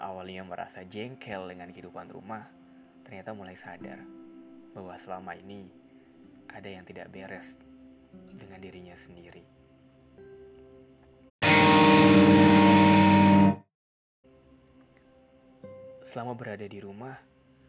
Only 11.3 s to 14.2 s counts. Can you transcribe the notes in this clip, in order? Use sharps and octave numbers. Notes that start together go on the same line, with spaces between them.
G2 D#3